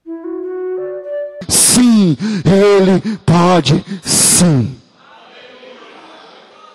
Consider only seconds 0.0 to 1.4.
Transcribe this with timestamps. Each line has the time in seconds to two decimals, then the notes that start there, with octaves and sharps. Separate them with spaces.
0.05 E4
0.23 F#4
0.42 F#4
0.77 D5
1.03 D5